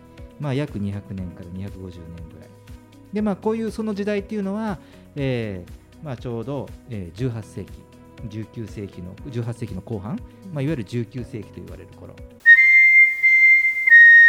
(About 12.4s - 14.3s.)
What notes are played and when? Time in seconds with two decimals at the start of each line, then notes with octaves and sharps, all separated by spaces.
12.46 A#6
12.57 C7
13.23 C7
13.87 C7
13.90 A#6